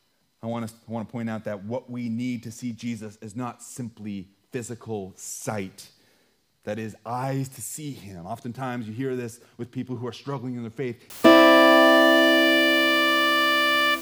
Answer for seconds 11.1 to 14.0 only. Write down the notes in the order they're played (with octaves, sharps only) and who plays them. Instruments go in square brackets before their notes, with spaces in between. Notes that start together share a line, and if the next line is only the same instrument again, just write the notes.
[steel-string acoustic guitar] C4 E4 [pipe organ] D5